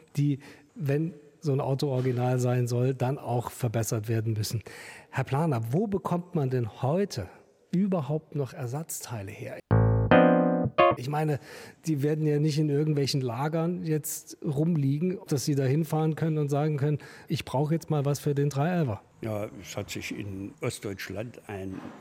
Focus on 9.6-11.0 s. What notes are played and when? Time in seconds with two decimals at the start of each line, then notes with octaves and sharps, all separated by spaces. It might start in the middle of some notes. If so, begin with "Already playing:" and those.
9.71 A1
10.11 F3 B3 C4 D4 D#5
10.78 F4 C#5 D#5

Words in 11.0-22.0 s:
Ich meine, die werden ja nicht in irgendwelchen Lagern jetzt rumliegen, dass sie da hinfahren können und sagen können, ich brauche jetzt mal was für den 311er. Ja, es hat sich in Ostdeutschland ein